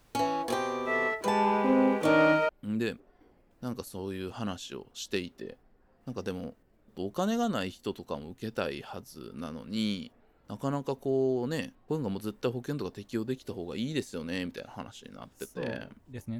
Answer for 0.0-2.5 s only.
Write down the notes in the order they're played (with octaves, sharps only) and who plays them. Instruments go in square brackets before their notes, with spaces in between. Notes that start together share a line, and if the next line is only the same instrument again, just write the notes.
[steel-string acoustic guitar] E3 C#4
B2 C4 G4
[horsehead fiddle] A4 E5
[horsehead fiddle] G#3 G4 [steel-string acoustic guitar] B4 A5
[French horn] C4
[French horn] D#3 [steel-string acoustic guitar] C#4 D4 [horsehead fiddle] A#4 D#5